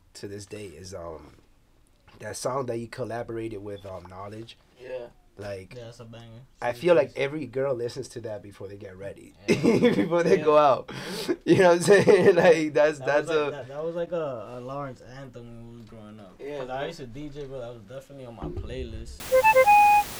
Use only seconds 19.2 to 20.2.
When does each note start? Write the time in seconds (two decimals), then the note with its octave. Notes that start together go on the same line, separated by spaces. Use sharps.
19.32 C5
19.43 A5
19.54 C5
19.66 G#5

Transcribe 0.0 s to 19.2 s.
to this day is um that song that you collaborated with um Knowledge. Yeah, Like Yeah, that's a banger. I feel like every girl listens to that before they get ready, Yeah. before they Yeah. go out. You know what I'm saying? Like that's that that's was like, a that, that was like a, a Lawrence anthem when we was growing up. Yeah, 'Cause I used to DJ, but that was definitely on my playlist.